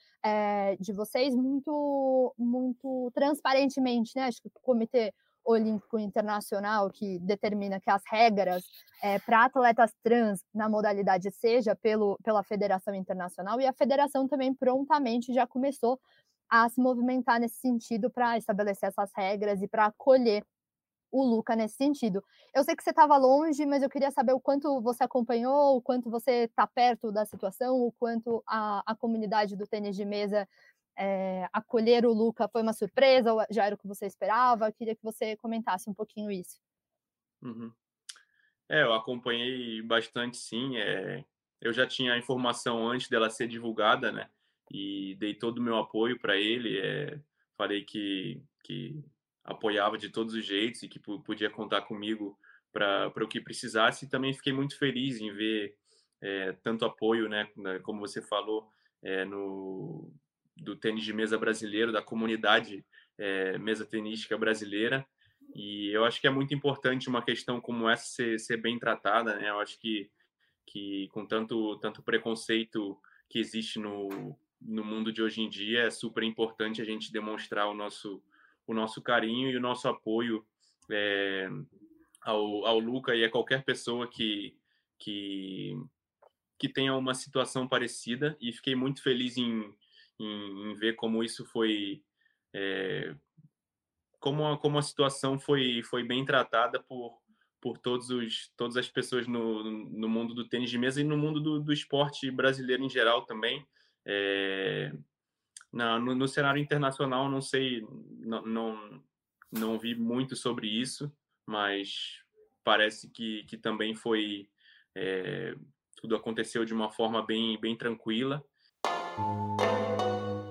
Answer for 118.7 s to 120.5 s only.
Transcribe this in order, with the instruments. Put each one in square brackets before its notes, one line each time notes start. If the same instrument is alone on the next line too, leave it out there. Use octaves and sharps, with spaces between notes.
[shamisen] F3 F4
[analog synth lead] G#2 [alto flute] A5
[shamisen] A3 C4 C5 [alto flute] B4
[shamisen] F#4 [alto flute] B4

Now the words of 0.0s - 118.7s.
é, de vocês muito, muito transparentemente, né? Acho que o Comitê Olímpico Internacional que determina que as regras é, para atletas trans na modalidade seja pelo, pela Federação Internacional e a federação também prontamente já começou a se movimentar nesse sentido para estabelecer essas regras e para acolher o Luca nesse sentido. Eu sei que você estava longe, mas eu queria saber o quanto você acompanhou, o quanto você está perto da situação, o quanto a, a comunidade do tênis de mesa é, acolher o Luca foi uma surpresa ou já era o que você esperava? Eu queria que você comentasse um pouquinho isso. Uhum. É, eu acompanhei bastante, sim. É, eu já tinha a informação antes dela ser divulgada, né? E dei todo o meu apoio para ele. É, falei que, que apoiava de todos os jeitos e que podia contar comigo para o que precisasse. E também fiquei muito feliz em ver é, tanto apoio, né? Como você falou, é, no, do tênis de mesa brasileiro, da comunidade é, mesa tenística brasileira. E eu acho que é muito importante uma questão como essa ser, ser bem tratada, né? Eu acho que, que com tanto, tanto preconceito que existe no, no mundo de hoje em dia, é super importante a gente demonstrar o nosso, o nosso carinho e o nosso apoio é, ao, ao Luca e a qualquer pessoa que, que, que tenha uma situação parecida. E fiquei muito feliz em, em, em ver como isso foi é, como a, como a situação foi foi bem tratada por por todos os todas as pessoas no, no mundo do tênis de mesa e no mundo do, do esporte brasileiro em geral também é, no, no, cenário internacional não sei não, não não vi muito sobre isso mas parece que, que também foi é, tudo aconteceu de uma forma bem bem tranquila